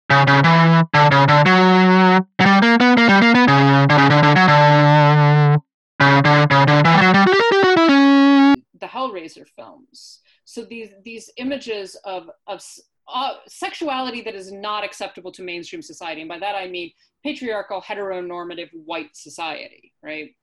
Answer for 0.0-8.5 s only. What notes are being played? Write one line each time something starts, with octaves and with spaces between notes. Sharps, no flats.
C#3
C#3
E3
D3
C#3
D3
F#3
F#3
G3
A#3
B3
A#3
G3
A#3
B3
C#3
D3
C#3
D3
D3
F#3
D3
C#3
D3
C#3
D3
E3
G3
F#3
G3
F#4
G4
A#4
G4
F#4
E4
C#4